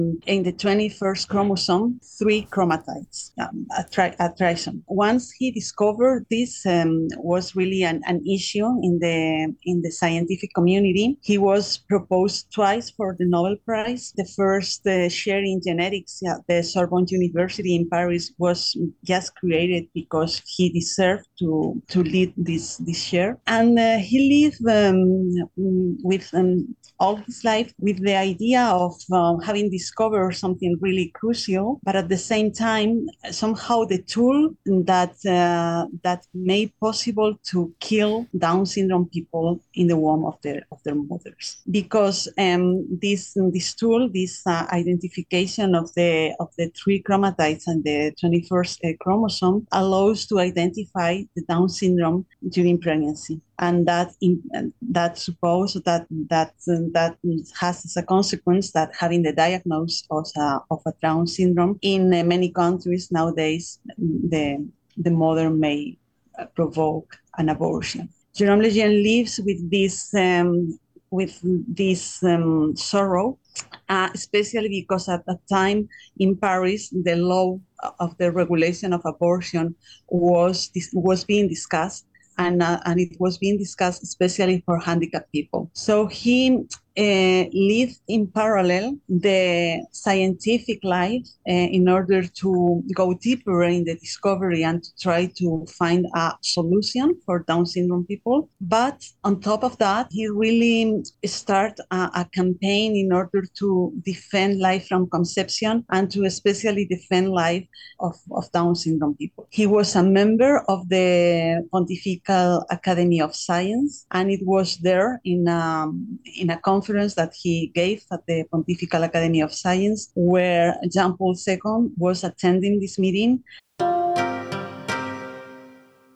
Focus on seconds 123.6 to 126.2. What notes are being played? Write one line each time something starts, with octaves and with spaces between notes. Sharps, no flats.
G3 F4
C4 G4 A#4
G3
C4 G4 A#4